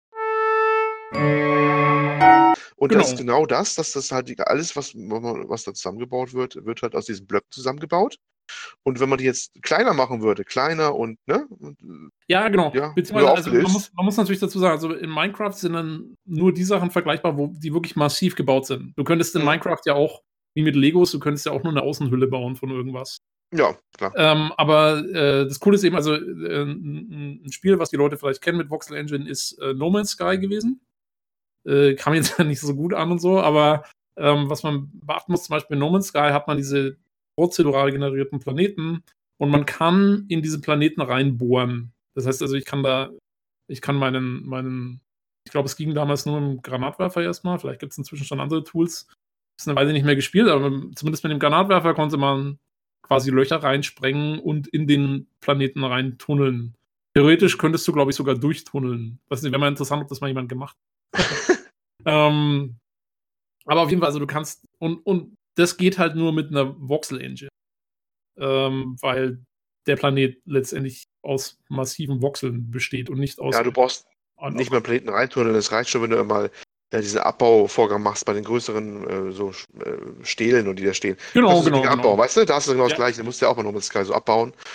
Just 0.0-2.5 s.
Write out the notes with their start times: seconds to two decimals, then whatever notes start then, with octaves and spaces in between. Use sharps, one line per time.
0.15 A4
1.15 D3 C#5 C#6
2.21 E4 F#5 A#5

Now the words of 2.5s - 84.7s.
Und Genau. das ist genau das, dass das halt alles, was, was da zusammengebaut wird, wird halt aus diesen Blöcken zusammengebaut. Und wenn man die jetzt kleiner machen würde, kleiner und, ne? Ja, genau. Ja, Beziehungsweise, also man, muss, man muss natürlich dazu sagen, also in Minecraft sind dann nur die Sachen vergleichbar, wo die wirklich massiv gebaut sind. Du könntest in Mhm. Minecraft ja auch, wie mit Legos, du könntest ja auch nur eine Außenhülle bauen von irgendwas. ja, klar. Ähm, aber äh, das Coole ist eben, also äh, ein, ein Spiel, was die Leute vielleicht kennen mit Voxel Engine, ist äh, No Man's Sky gewesen. Äh, kam jetzt nicht so gut an und so, aber ähm, was man beachten muss, zum Beispiel in No Man's Sky hat man diese prozedural generierten Planeten und man kann in diese Planeten reinbohren. Das heißt also, ich kann da, ich kann meinen, meinen, ich glaube, es ging damals nur im Granatwerfer erstmal, vielleicht gibt es inzwischen schon andere Tools. Das ist eine Weile nicht mehr gespielt, aber zumindest mit dem Granatwerfer konnte man quasi Löcher reinsprengen und in den Planeten rein tunneln. Theoretisch könntest du, glaube ich, sogar durchtunneln. Weiß nicht, wäre mal interessant, ob das mal jemand gemacht hat. ähm, aber auf jeden Fall, also du kannst, und, und das geht halt nur mit einer Voxel-Engine. Ähm, weil der Planet letztendlich aus massiven Voxeln besteht und nicht aus. Ja, du brauchst nicht mehr Planeten reintunneln, es reicht schon, wenn du mal ja, diesen Abbauvorgang machst bei den größeren äh, so äh, Stelen und die da stehen. genau, so genau, genau. abbauen, weißt du? Da hast du genau das Ja. Gleiche. Da musst du ja auch mal No Man's Sky so abbauen.